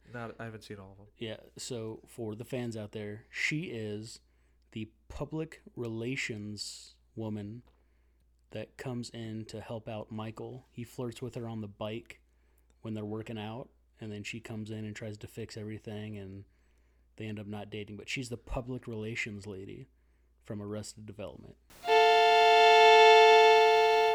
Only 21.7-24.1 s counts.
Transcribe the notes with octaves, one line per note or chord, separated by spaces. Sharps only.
A4 F5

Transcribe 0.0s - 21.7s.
Not, I haven't seen all of them. Yeah. So for the fans out there, she is the public relations woman that comes in to help out Michael. He flirts with her on the bike when they're working out, and then she comes in and tries to fix everything, and they end up not dating. But she's the public relations lady from Arrested Development.